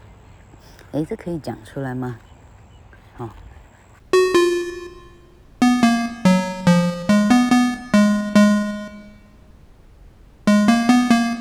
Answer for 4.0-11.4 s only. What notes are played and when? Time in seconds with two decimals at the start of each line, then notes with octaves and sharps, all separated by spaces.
4.13 F#4
4.34 F4
5.62 B3
5.83 A#3
6.25 F#3
6.67 F3
7.09 G#3
7.30 B3
7.52 B3
7.94 G#3
8.36 G#3
10.47 G#3
10.68 A#3
10.89 B3
11.10 A#3